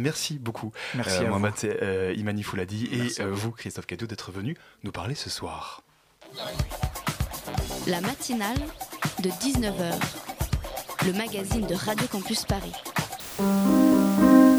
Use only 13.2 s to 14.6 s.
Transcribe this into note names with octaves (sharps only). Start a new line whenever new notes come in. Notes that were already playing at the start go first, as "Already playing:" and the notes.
G3
C4 D#4
G3
C4 D#4